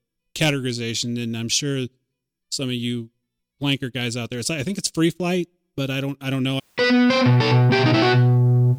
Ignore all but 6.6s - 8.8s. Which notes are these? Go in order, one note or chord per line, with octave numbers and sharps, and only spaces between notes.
B3 B4
C5
B2
A4
B2 G4
D#4
E4
F#4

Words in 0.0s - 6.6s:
categorization, and I'm sure some of you planker guys out there. It's I think it's free flight, but I don't I don't know.